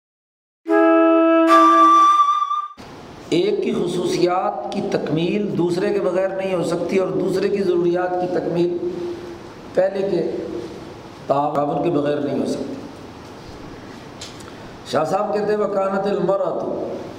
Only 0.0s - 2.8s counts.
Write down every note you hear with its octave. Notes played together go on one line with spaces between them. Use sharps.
E4 G#4
D6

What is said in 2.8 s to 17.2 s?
ایک کی خصوصیات کی تکمیل دوسرے کے بغیر نہیں ہو سکتی اور دوسرے کی ضروریات کی تکمیل پہلے کے تعاون کے بغیر نہیں ہو سکتی۔ شاہ صاحب کہتے وکانت المرت